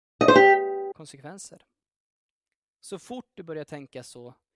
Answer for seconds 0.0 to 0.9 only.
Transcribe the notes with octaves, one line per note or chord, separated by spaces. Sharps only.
D#5
C5
G4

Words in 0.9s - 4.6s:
konsekvenser. Så fort du börjar tänka så,